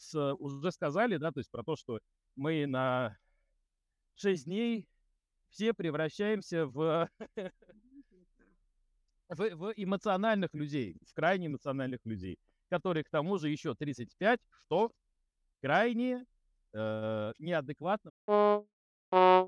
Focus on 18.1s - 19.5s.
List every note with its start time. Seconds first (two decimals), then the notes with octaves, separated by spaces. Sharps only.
18.29 G#3
19.13 F#3